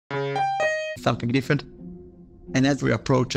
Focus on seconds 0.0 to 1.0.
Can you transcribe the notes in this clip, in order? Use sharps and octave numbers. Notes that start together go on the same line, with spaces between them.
C#3
G5
D#5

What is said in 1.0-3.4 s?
is something different. And as we approach